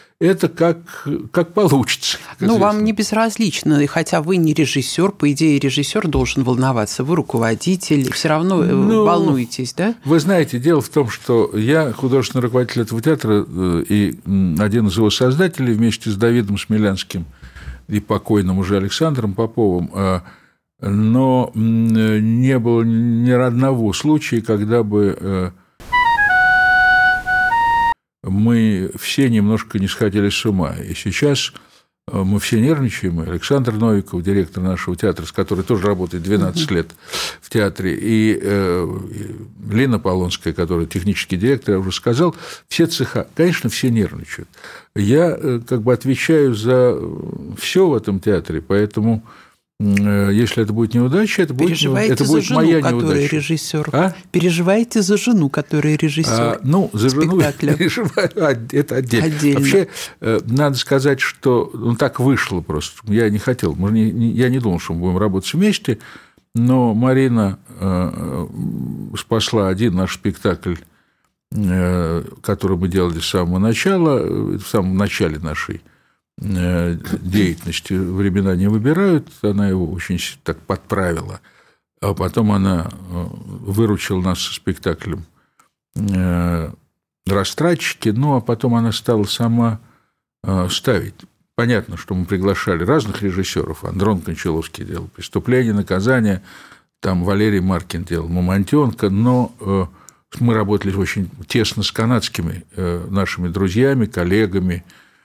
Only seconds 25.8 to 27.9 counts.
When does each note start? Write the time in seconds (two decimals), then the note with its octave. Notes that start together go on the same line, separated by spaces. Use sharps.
25.93 B5
26.05 A#5
26.18 G#5
26.29 F#5
27.27 F#5
27.51 A#5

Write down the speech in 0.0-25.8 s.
Это как, как получится. Как ну, вам не безразлично, и хотя вы не режиссер, по идее, режиссер должен волноваться, вы руководитель, все равно э, ну, волнуетесь, да? Вы знаете, дело в том, что я художественный руководитель этого театра э, и один из его создателей вместе с Давидом Смелянским и покойным уже Александром Поповым а но не было ни одного случая, когда бы э,